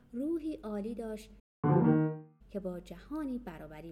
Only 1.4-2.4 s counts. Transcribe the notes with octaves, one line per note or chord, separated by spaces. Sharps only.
D3
F3
G3
A#3
D#3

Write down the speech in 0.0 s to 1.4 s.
روحی عالی داشت